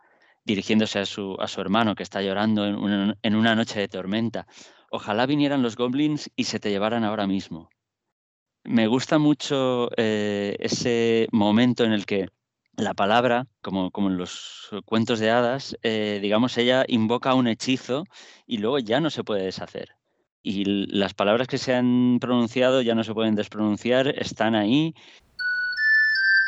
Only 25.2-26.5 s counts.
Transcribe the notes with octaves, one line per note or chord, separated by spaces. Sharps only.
F#6
A6
G6